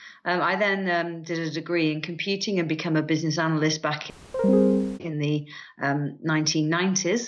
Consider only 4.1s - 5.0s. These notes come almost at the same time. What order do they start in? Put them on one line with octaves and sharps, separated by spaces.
C5 A#4 G3 C4 G#4